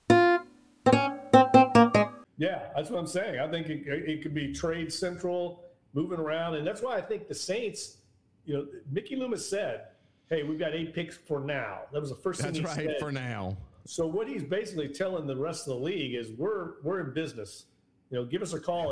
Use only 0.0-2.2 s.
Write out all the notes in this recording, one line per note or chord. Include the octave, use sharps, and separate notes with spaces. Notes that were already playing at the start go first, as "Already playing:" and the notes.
F4
C4
C#4
C4
C4
A#3
G#3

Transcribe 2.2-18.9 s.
Yeah, that's what I'm saying. I think it, it could be trade central, moving around. And that's why I think the Saints, you know, Mickey Loomis said, hey, we've got eight picks for now. That was the first that's thing he right, said. for now. So what he's basically telling the rest of the league is we're we're in business. You know, give us a call.